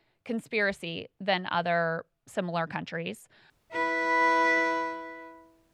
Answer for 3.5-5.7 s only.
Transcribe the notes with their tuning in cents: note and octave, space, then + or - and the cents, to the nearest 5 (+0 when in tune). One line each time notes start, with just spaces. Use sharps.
E4 -5 B4 -5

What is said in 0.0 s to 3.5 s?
conspiracy than other similar countries?